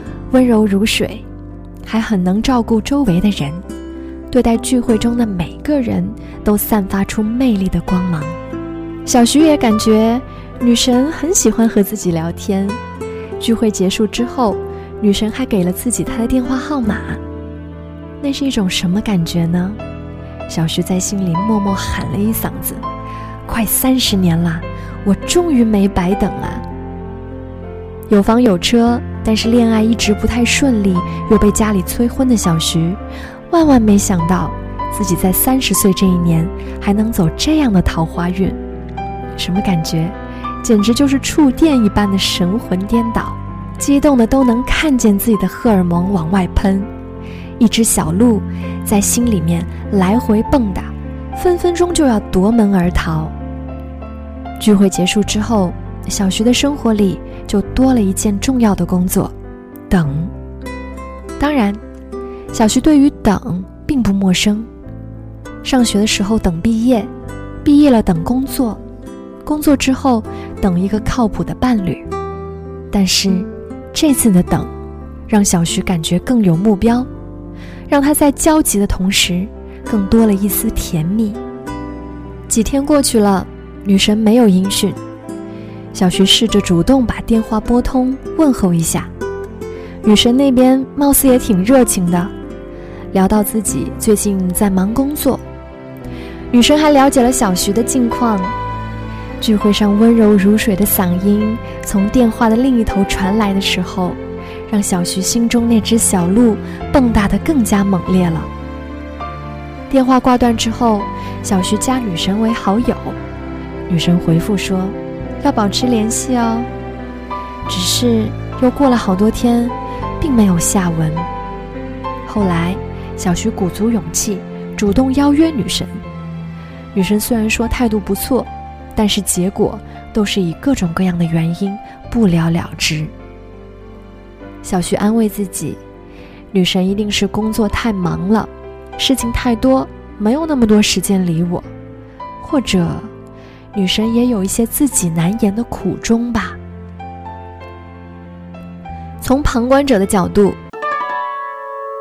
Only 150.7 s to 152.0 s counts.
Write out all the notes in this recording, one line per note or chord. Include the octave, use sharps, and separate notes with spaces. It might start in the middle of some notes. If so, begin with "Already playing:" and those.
A4
D5
C#5
B5
A5